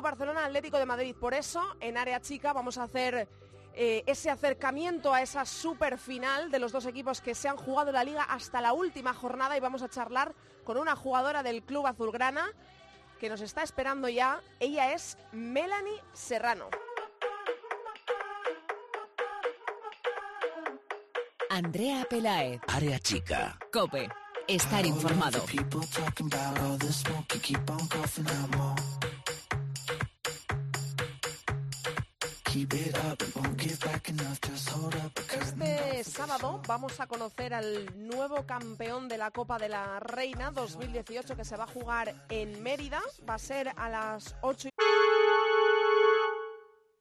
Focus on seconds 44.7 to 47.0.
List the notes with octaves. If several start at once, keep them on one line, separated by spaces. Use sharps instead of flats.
G#4 A4 C#6 F#6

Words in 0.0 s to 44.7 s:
Barcelona Atlético de Madrid. Por eso, en área chica vamos a hacer eh, ese acercamiento a esa super final de los dos equipos que se han jugado la liga hasta la última jornada y vamos a charlar con una jugadora del Club Azulgrana que nos está esperando ya. Ella es Melanie Serrano. Andrea Pelaez. Área chica. Cope. Estar informado. Este sábado vamos a conocer al nuevo campeón de la Copa de la Reina 2018 que se va a jugar en Mérida. Va a ser a las ocho